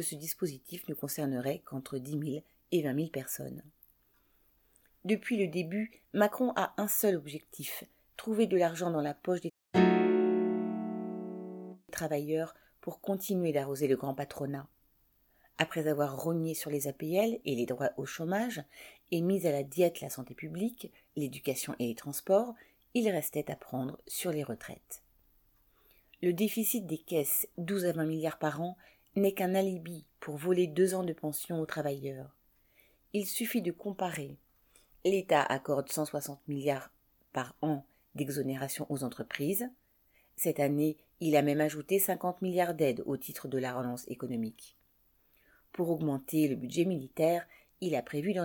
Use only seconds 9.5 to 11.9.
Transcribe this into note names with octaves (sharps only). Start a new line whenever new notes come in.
F#3 A3 D#4 F4 F#4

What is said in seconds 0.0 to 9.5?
ce dispositif ne concernerait qu'entre 10 000 et 20 000 personnes. Depuis le début, Macron a un seul objectif, trouver de l'argent dans la poche des